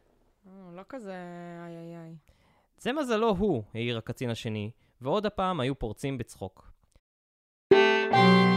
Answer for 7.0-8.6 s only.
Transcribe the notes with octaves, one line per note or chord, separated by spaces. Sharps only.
A3 G4
B2 F#3 G4 G5 C6